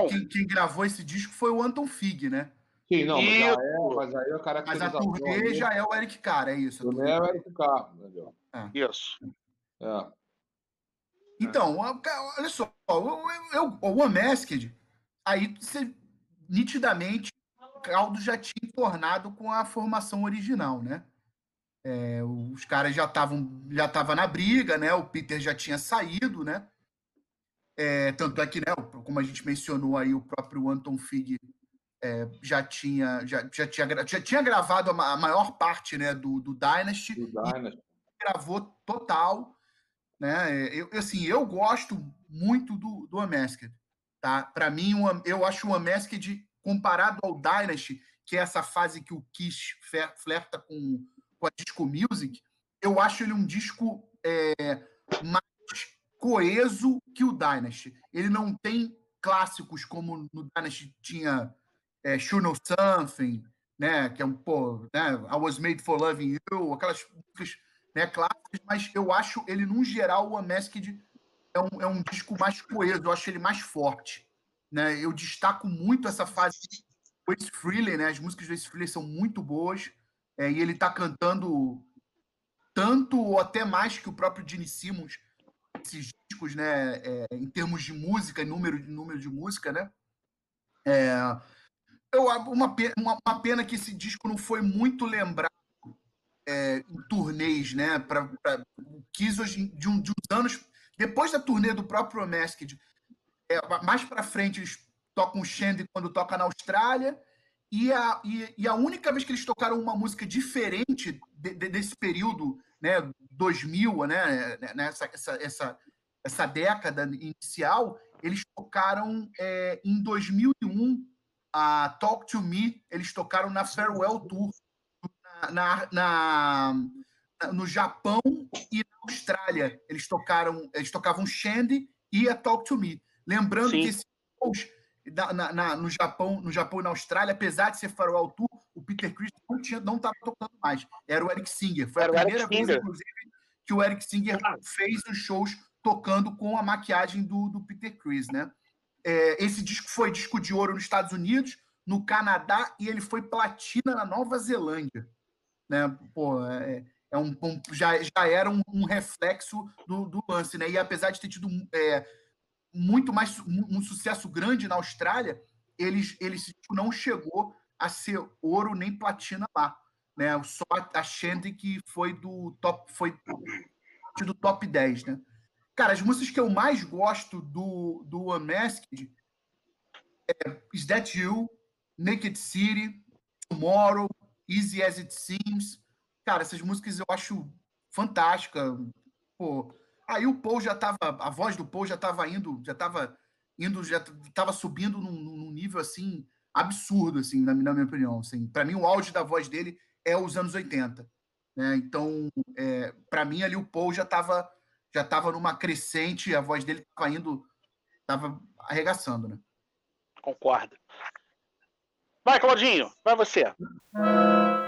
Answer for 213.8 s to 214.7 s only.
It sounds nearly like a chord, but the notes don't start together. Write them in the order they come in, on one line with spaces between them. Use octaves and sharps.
G#3 E3 E4 F3